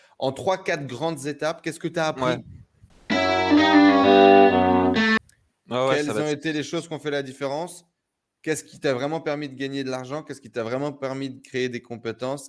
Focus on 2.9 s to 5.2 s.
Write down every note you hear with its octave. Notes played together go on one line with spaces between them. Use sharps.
F#2 E4
D4
G2 D#4
D4
C#4
G2 B3
F#2
A3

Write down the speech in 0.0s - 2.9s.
En trois, quatre grandes étapes, qu'est-ce que tu as appris? Ouais.